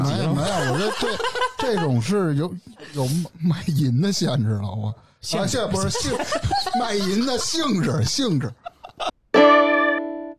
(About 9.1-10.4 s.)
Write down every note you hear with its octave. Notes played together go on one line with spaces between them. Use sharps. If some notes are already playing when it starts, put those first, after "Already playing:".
D4 E4 A4 D5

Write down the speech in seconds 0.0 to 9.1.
没有没有，我觉得这这种是有有卖淫的限制了。我现在不是 性卖淫的性质性质。